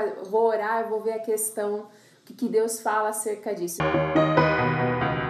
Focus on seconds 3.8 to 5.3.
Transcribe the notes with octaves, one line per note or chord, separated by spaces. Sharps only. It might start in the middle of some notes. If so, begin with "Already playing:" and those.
Already playing: D#2 C#5
D#2
D#3 D#5
D#2 B4
B2
B2
C#2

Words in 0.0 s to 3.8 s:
vou orar, eu vou ver a questão que, Deus fala acerca disso.